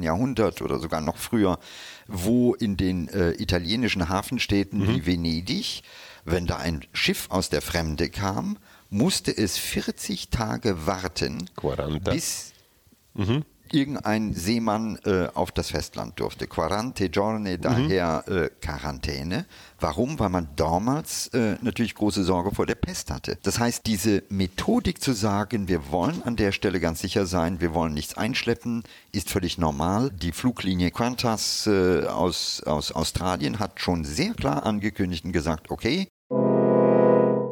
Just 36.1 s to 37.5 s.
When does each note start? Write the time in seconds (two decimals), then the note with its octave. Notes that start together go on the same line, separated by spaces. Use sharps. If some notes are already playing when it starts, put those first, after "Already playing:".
36.32 C3 F3 G#3 B3 A#4 B4